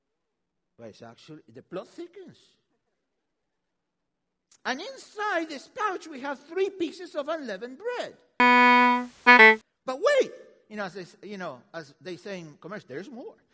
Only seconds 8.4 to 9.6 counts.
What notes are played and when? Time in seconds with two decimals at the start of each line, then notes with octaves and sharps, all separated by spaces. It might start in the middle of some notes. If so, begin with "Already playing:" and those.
Already playing: B3
9.27 B3
9.39 A3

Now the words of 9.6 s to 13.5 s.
But wait, you know, as they, you know, as they say in commercial, there's more.